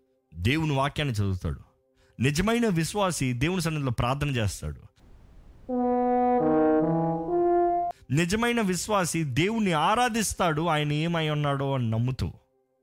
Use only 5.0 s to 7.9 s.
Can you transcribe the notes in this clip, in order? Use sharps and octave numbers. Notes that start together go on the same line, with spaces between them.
B3
D#3
E3
F4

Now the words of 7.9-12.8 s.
నిజమైన విశ్వాసి దేవుణ్ణి ఆరాధిస్తాడు ఆయన ఏమై ఉన్నాడో అని నమ్ముతూ.